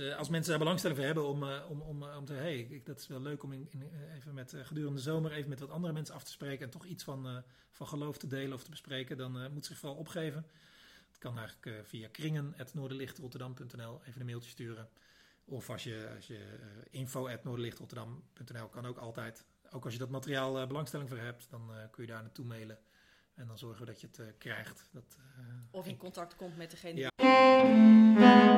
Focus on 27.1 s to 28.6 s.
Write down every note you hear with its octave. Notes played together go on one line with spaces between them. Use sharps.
C4
A3
G#3 B3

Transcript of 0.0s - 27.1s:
uh, als mensen daar belangstelling voor hebben om, uh, om, om, om te hey, ik, dat is wel leuk om in, in, even met uh, gedurende de zomer even met wat andere mensen af te spreken en toch iets van, van geloof te delen of te bespreken, dan moet zich vooral opgeven. Het kan eigenlijk via kringen.noorderlichtrotterdam.nl even een mailtje sturen. Of als je, als je info.noorderlichtrotterdam.nl kan ook altijd. Ook als je dat materiaal belangstelling voor hebt, dan kun je daar naartoe mailen. En dan zorgen we dat je het uh, krijgt. Dat, uh, of in contact komt met degene ja.